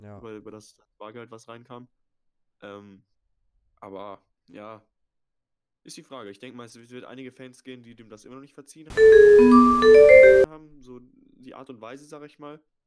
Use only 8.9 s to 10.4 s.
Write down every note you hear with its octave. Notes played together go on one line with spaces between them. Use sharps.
A4
G#4
B3
D6
A4
D5
C5
G4